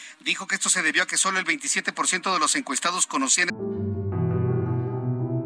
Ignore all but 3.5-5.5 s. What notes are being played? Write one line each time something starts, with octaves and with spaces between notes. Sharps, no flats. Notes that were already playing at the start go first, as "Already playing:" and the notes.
Already playing: A2 A3
G3
G2
G2
B2 E3
G2 B2
A2 G3
B2 E4
B2 G3
C3
B2
C3 E4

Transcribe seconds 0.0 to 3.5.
Dijo que esto se debió a que solo el 27% de los encuestados conocía en